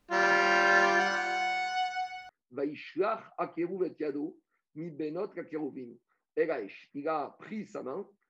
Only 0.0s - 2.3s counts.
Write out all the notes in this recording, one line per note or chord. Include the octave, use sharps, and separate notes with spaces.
G3 F4
F#5